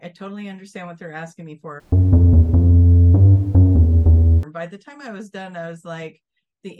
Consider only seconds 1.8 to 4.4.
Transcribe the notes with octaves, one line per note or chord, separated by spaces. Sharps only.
F#2
F2
E2
F2
G2
F#2
E2
E2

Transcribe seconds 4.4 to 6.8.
And by the time i was done i was like the